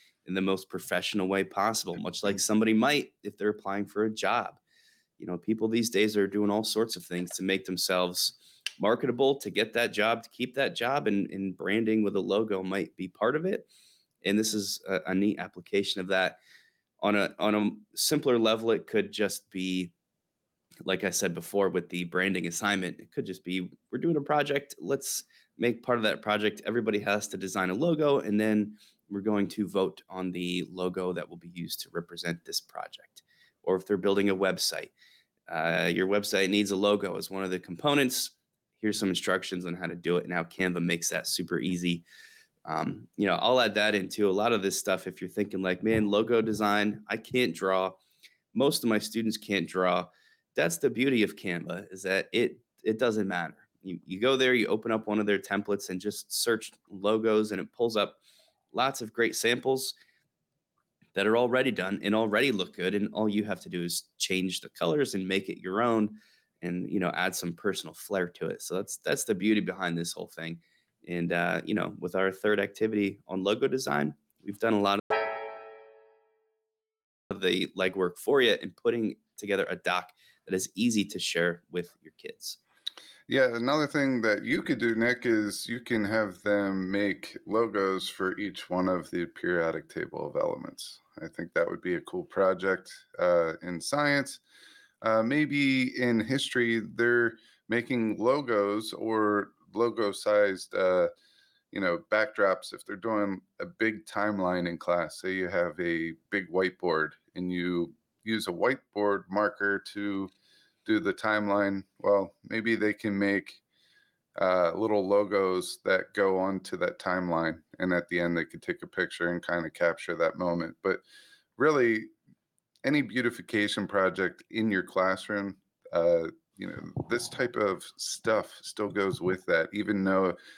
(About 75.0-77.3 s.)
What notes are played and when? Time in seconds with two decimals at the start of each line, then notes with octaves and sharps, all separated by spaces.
75.10 A4 C#5 E5 G5 G#5 A#5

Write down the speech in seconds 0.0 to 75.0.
in the most professional way possible. Much like somebody might if they're applying for a job, you know, people these days are doing all sorts of things to make themselves marketable to get that job, to keep that job, and, and branding with a logo might be part of it. And this is a, a neat application of that. On a on a simpler level, it could just be, like I said before, with the branding assignment, it could just be we're doing a project. Let's make part of that project. Everybody has to design a logo, and then we're going to vote on the logo that will be used to represent this project. Or if they're building a website, uh, your website needs a logo as one of the components. Here's some instructions on how to do it. Now Canva makes that super easy. Um, you know, I'll add that into a lot of this stuff. If you're thinking like, man, logo design, I can't draw. Most of my students can't draw. That's the beauty of Canva is that it it doesn't matter. You, you go there, you open up one of their templates and just search logos, and it pulls up lots of great samples that are already done and already look good and all you have to do is change the colors and make it your own and you know add some personal flair to it so that's that's the beauty behind this whole thing and uh, you know with our third activity on logo design we've done a lot